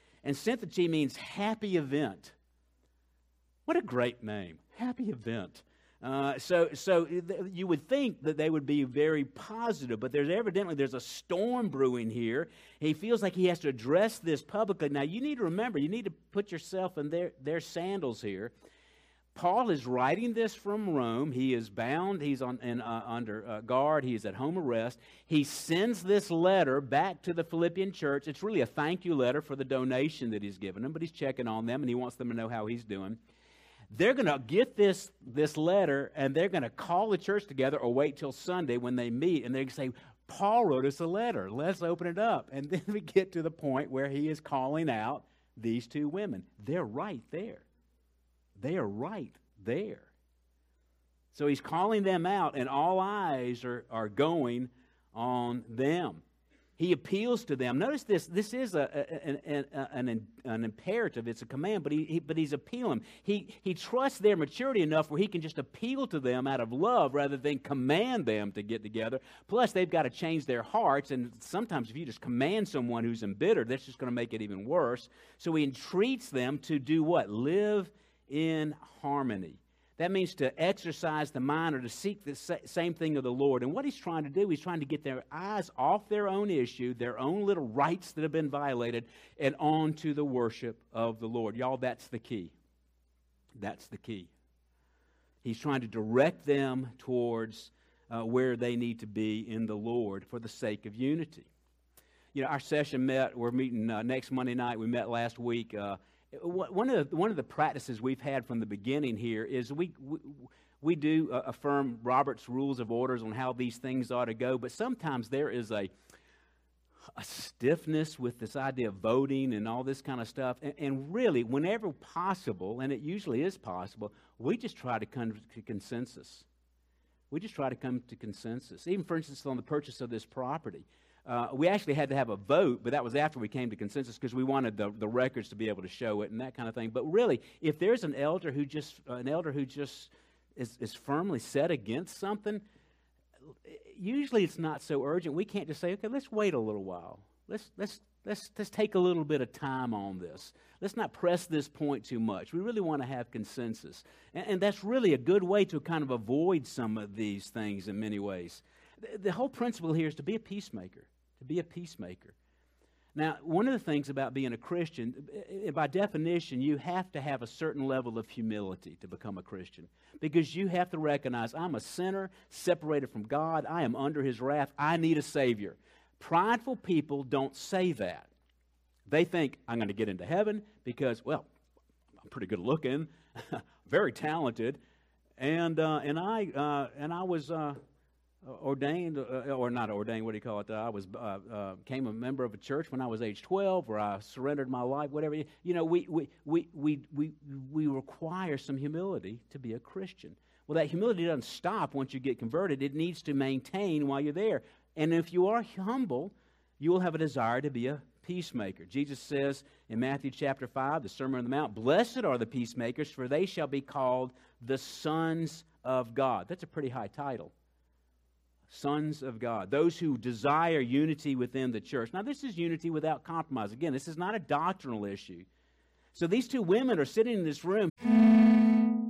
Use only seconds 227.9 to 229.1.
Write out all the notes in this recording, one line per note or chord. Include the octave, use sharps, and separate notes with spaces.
A3 B3